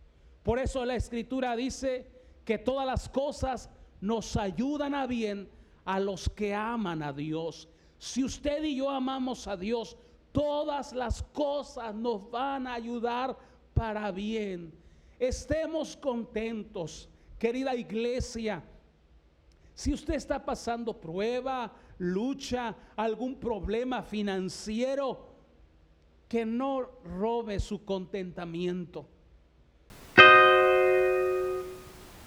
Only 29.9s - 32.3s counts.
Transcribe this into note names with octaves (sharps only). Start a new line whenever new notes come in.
F#4 C5 D#5